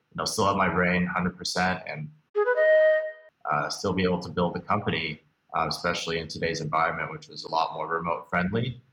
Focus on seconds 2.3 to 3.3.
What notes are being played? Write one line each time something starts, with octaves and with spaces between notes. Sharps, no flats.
G#4
B4
D#5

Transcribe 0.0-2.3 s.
know, still have my brain 100% and